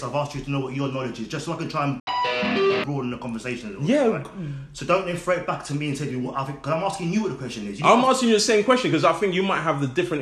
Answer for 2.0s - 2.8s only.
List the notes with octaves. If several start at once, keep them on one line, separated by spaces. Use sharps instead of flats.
B5
B4 D#5
G#3 B3
G4
G3 D#4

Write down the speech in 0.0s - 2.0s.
I've asked you to know what your knowledge is, just so I can try and